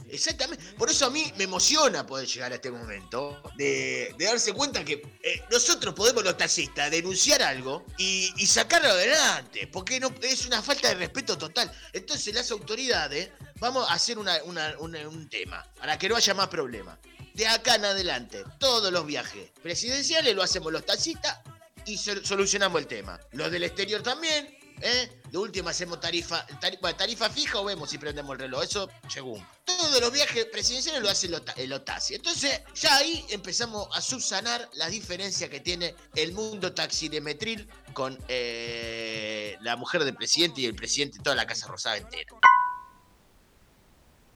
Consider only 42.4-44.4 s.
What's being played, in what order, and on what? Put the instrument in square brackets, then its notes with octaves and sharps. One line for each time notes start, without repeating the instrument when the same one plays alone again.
[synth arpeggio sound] B5 C6 F#6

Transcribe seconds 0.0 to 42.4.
Exactamente. Por eso a mí me emociona poder llegar a este momento de, darse cuenta que eh, nosotros podemos, los taxistas, denunciar algo y, sacarlo adelante. Porque no, es una falta de respeto total. Entonces las autoridades vamos a hacer un tema para que no haya más problemas. De acá en adelante, todos los viajes presidenciales lo hacemos los taxistas y sol- solucionamos el tema. Los del exterior también, ¿eh? De última hacemos tarifa, tarifa, tarifa fija o vemos si prendemos el reloj, eso según. Todos los viajes presidenciales lo ta- el taxi. Entonces, ya ahí empezamos a subsanar las diferencias que tiene el mundo taxi de Metril con eh, la mujer del presidente y el presidente de toda la Casa Rosada entera.